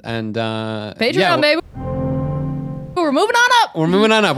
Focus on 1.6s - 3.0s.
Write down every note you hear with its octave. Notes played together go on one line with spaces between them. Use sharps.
F1 D3 C4